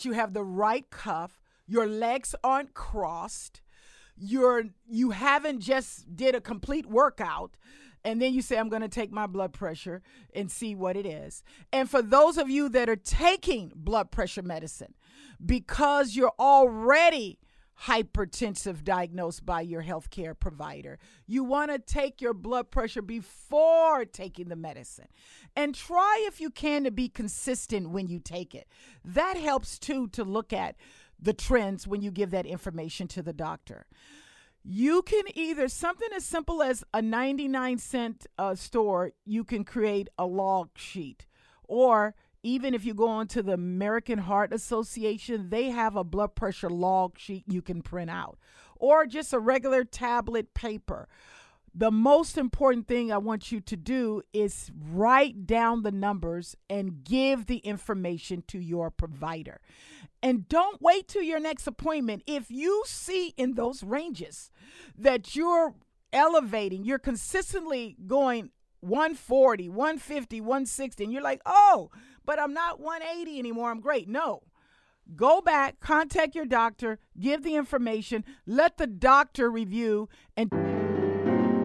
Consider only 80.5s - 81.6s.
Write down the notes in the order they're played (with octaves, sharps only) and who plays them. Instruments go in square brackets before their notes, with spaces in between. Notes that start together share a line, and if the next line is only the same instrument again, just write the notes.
[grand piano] G2 E3 G3 [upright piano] C#4
[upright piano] A3
G#3
F#3
G3
[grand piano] A#2 G3 C4 D#4 [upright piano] F#3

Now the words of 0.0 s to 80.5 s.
you have the right cuff, your legs aren't crossed you're you haven't just did a complete workout and then you say i'm going to take my blood pressure and see what it is and for those of you that are taking blood pressure medicine because you're already hypertensive diagnosed by your healthcare provider. You want to take your blood pressure before taking the medicine. And try if you can to be consistent when you take it. That helps too to look at the trends when you give that information to the doctor. You can either something as simple as a 99 cent uh, store, you can create a log sheet. Or even if you go on to the American Heart Association, they have a blood pressure log sheet you can print out. Or just a regular tablet paper the most important thing I want you to do is write down the numbers and give the information to your provider. And don't wait till your next appointment. If you see in those ranges that you're elevating, you're consistently going 140, 150, 160, and you're like, oh, but I'm not 180 anymore. I'm great. No, Go back, contact your doctor, give the information, let the doctor review and